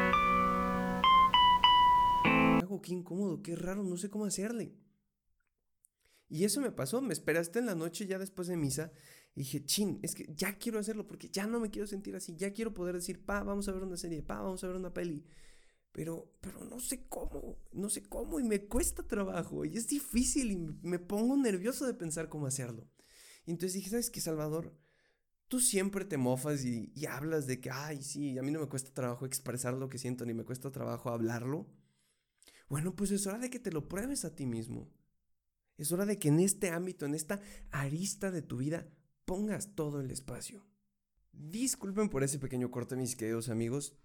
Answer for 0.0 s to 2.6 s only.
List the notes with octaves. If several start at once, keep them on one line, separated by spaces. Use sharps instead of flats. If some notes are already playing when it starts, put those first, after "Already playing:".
Already playing: F#3 B3
D6
C6
B5
B5
E3 A3 C4